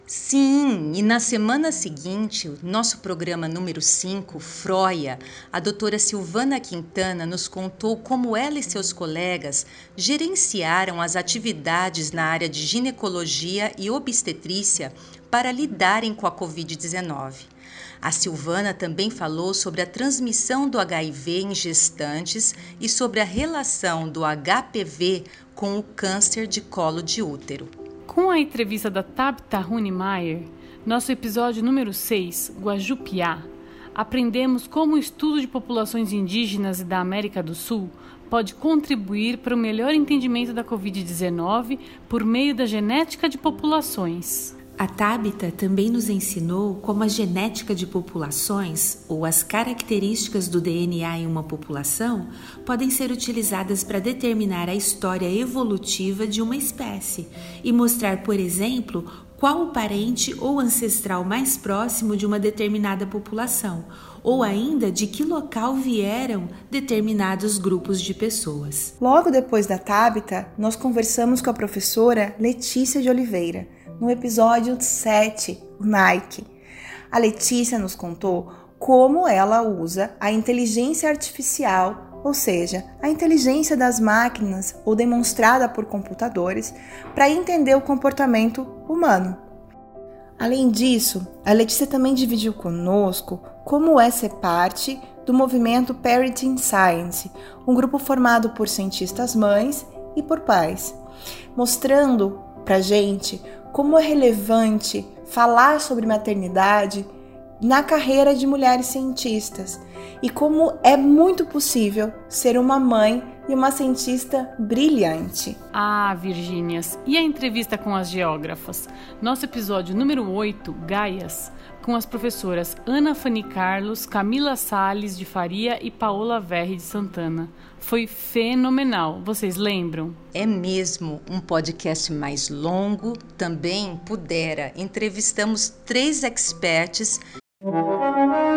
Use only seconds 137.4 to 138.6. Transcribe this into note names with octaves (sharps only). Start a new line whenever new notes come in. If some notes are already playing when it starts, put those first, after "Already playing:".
G3
E3
G3
C#4
C#4
D#4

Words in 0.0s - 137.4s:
Sim, e na semana seguinte, o nosso programa número 5, Froia, a doutora Silvana Quintana nos contou como ela e seus colegas gerenciaram as atividades na área de ginecologia e obstetrícia para lidarem com a Covid-19. A Silvana também falou sobre a transmissão do HIV em gestantes e sobre a relação do HPV com o câncer de colo de útero. Com a entrevista da Tabitha Hunemeyer, nosso episódio número 6, Guajupiá, aprendemos como o estudo de populações indígenas e da América do Sul pode contribuir para o melhor entendimento da Covid-19 por meio da genética de populações. A Tábita também nos ensinou como a genética de populações ou as características do DNA em uma população podem ser utilizadas para determinar a história evolutiva de uma espécie e mostrar, por exemplo, qual o parente ou ancestral mais próximo de uma determinada população, ou ainda de que local vieram determinados grupos de pessoas. Logo depois da Tábita, nós conversamos com a professora Letícia de Oliveira no episódio 7, o Nike. A Letícia nos contou como ela usa a inteligência artificial, ou seja, a inteligência das máquinas ou demonstrada por computadores, para entender o comportamento humano. Além disso, a Letícia também dividiu conosco como é ser parte do movimento Parenting Science, um grupo formado por cientistas mães e por pais, mostrando para gente como é relevante falar sobre maternidade na carreira de mulheres cientistas e como é muito possível ser uma mãe e uma cientista brilhante. Ah, Virgínias, e a entrevista com as geógrafas? Nosso episódio número 8, Gaias, com as professoras Ana Fani Carlos, Camila Sales de Faria e Paola Verri de Santana. Foi fenomenal, vocês lembram? É mesmo um podcast mais longo, também pudera. Entrevistamos três experts